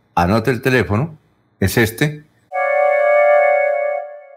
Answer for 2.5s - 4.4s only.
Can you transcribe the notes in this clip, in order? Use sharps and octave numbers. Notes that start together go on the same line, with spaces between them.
C#5 D5 F5 F#5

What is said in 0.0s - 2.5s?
Anote el teléfono, es este,